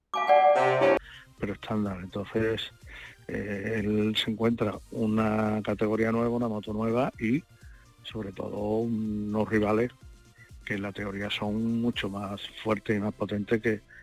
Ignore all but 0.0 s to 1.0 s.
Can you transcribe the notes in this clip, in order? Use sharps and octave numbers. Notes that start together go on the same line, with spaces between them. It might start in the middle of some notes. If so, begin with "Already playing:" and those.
F5 G#5 D6
D5 F#5 G#5
C3
G2 C#4 E4 G#5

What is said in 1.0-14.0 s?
pero, estándar. Entonces, eh, él se encuentra una categoría nueva, una moto nueva y sobre todo unos rivales que en la teoría son mucho más fuertes y más potentes que,